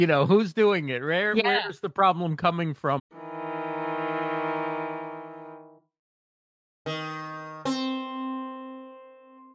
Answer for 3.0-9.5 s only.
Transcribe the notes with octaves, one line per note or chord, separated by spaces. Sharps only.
D#3 E3
D#3
C4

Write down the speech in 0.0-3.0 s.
You know, who's doing it? Where Yeah. where's the problem coming from?